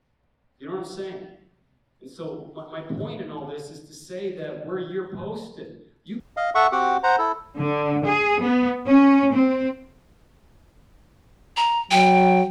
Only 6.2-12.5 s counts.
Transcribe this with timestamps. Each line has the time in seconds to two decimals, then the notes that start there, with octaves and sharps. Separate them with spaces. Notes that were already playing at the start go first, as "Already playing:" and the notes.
6.37 D#5 F5
6.55 A4 E5 F#5 C#6
6.72 C4 F#4 G4 F#5 D6
7.03 C5 F#5 A#5
7.18 E4 A4
7.59 D3
8.06 G#4
8.42 B3
8.85 C#4
9.34 C4
11.57 A#5
11.91 F#3 G5